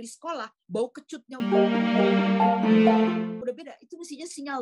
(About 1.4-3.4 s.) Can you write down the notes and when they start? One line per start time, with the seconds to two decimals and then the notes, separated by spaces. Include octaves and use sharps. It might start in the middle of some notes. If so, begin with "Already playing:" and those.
Already playing: G3 A#3
1.51 G4 A#4 D#5
1.74 D#4
1.95 G4 A#4 D#5
2.19 D#4
2.40 A#4 F5 A5
2.62 F3 A3 D#4
2.85 A#4 F5 A5
3.07 F4